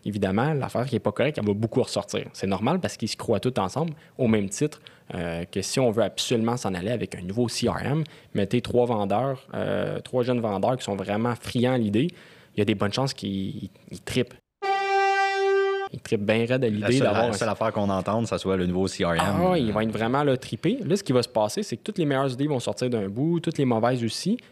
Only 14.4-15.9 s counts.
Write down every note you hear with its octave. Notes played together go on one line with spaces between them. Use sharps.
G4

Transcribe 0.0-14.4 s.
Évidemment, l'affaire qui n'est pas correcte, elle va beaucoup ressortir. C'est normal parce qu'ils se croient tous ensemble au même titre euh, que si on veut absolument s'en aller avec un nouveau CRM, mettez trois vendeurs, euh, trois jeunes vendeurs qui sont vraiment friands à l'idée il y a des bonnes chances qu'ils trippent.